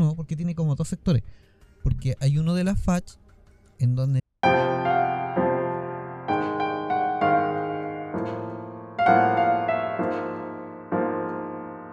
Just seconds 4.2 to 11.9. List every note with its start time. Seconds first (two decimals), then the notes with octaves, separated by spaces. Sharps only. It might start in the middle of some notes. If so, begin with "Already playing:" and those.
4.43 F2 C3 F3 G5
4.85 F5
4.90 F#5
5.36 F2 C3 F3
6.28 G#2 D#3 G#3 G5
6.60 G5
6.90 F#5
7.21 G#2 D#3 G#3 F5
8.14 A2 F3 A#3
8.99 F5
9.06 A2 F3 A#3 F#5
9.37 F5
9.68 E5
9.99 G#2 F3 A#3
10.92 G#2 F3 A#3